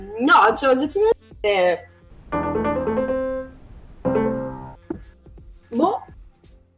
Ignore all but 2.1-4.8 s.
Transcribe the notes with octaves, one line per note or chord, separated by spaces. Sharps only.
E1 E2 E3 D4
D4
A3
D4
C4
A3
C4
C4
C2 C3 G3 C4
A3
C4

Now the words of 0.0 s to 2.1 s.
no, cioè oggettivamente,